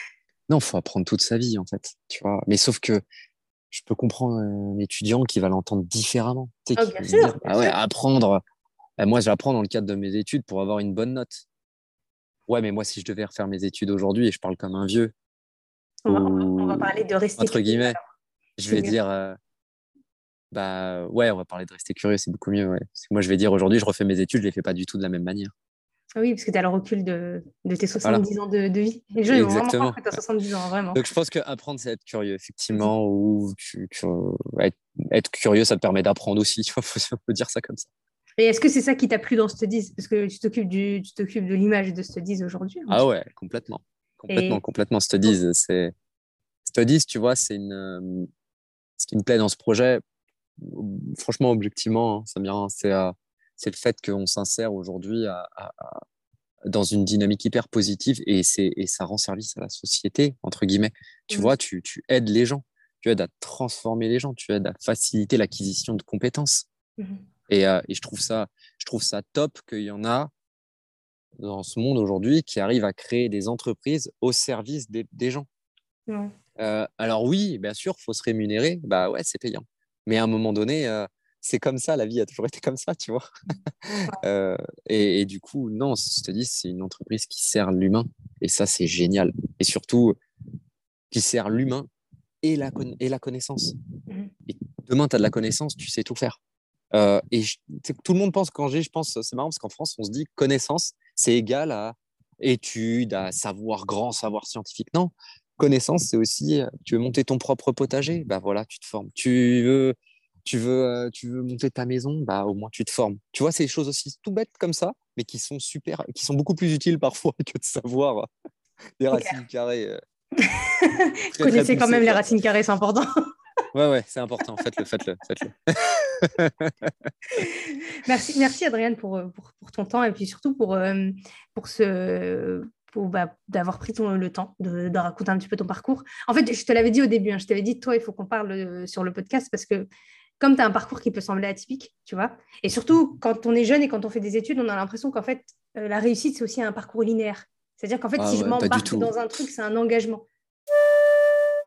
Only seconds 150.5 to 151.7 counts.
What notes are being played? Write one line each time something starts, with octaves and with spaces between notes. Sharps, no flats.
D5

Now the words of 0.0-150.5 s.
non, faut apprendre toute sa vie, en fait. Tu vois. Mais sauf que je peux comprendre un étudiant qui va l'entendre différemment. Tu sais, oh, bien sûr, ah ouais, apprendre. Euh, moi, j'apprends dans le cadre de mes études pour avoir une bonne note. Ouais, mais moi, si je devais refaire mes études aujourd'hui, et je parle comme un vieux. On, va, on va, parler de rester Entre guillemets, je vais dire. Euh, bah ouais, on va parler de rester curieux, c'est beaucoup mieux. Ouais. Moi, je vais dire aujourd'hui, je refais mes études, je les fais pas du tout de la même manière. Oui, parce que tu as le recul de, de tes 70 ans de, de, vie. Les gens, ils vont vraiment que tu as 70 ans, vraiment. Donc, je pense qu'apprendre, c'est être curieux, effectivement, ou tu, tu, être, être, curieux, ça te permet d'apprendre aussi, tu vois, faut, faut dire ça comme ça. Et est-ce que c'est ça qui t'a plu dans Studies Parce que tu t'occupes du, tu t'occupes de l'image de Studies aujourd'hui. Ah ouais, complètement. Complètement, Et... complètement. Studies, c'est... Studies, tu vois, c'est une... Ce qui me plaît dans ce projet, franchement, objectivement, hein, ça me c'est... Euh c'est le fait qu'on s'insère aujourd'hui à, à, à, dans une dynamique hyper positive et, et ça rend service à la société, entre guillemets. Tu mmh. vois, tu, tu, aides les gens, tu aides à transformer les gens, tu aides à faciliter l'acquisition de compétences. Mmh. Et, euh, et, je, trouve ça, je trouve ça top qu'il y en a dans ce monde aujourd'hui qui arrivent à créer des entreprises au service des, gens. Euh, alors oui, bien sûr, faut se rémunérer. Bah ouais, c'est payant. Mais à un moment donné, euh, c'est comme ça. La vie a toujours été comme ça, tu vois. Euh, et, du coup, non, je te dis, c'est une entreprise qui sert l'humain. Et ça, c'est génial. Et surtout, qui sert l'humain et la, et la connaissance. Et demain, tu as de la connaissance, tu sais tout faire. et tout le monde pense, quand j'ai, je pense, c'est marrant parce qu'en France, on se dit connaissance, c'est égal à études, à savoir grand, savoir scientifique. Non, connaissance, c'est aussi, euh, tu veux monter ton propre potager, bah voilà, tu te formes. Tu veux, tu veux, euh, tu veux monter ta maison, bah au moins tu te formes. Tu vois, c'est des choses aussi tout bêtes comme ça, mais qui sont super, qui sont beaucoup plus utiles parfois que de savoir euh, des racines carrées. Vous connaissez quand même les racines carrées, c'est important. Ouais, ouais, c'est important. Faites-le, faites-le, faites-le. merci, merci Adrienne pour, pour, pour, ton temps et puis surtout pour, pour ce, bah, d'avoir pris ton, le temps de, de, raconter un petit peu ton parcours. En fait, je te l'avais dit au début, hein, je t'avais dit, toi, il faut qu'on parle euh, sur le podcast parce que comme tu as un parcours qui peut sembler atypique, tu vois, et surtout quand on est jeune et quand on fait des études, on a l'impression qu'en fait, euh, la réussite, c'est aussi un parcours linéaire. C'est-à-dire qu'en fait, ah si je m'embarque dans un truc, c'est un engagement,